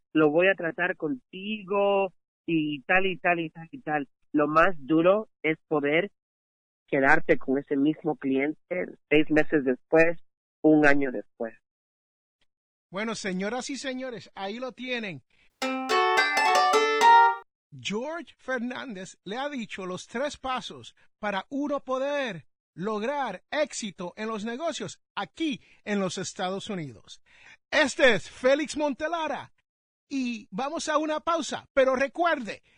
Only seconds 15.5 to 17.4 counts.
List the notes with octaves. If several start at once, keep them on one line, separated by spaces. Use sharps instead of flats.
C4
F#4 A4
D4 G5
A5
F#4 A4
D5
D4 A4
G4 A#4